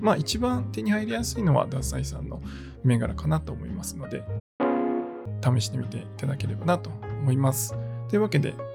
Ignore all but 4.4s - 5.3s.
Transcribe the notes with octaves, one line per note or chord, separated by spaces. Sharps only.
B3 C#4 F4 G#4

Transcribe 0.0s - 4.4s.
まあ一番手に入りやすいのはダッサイさんの銘柄かなと思いますので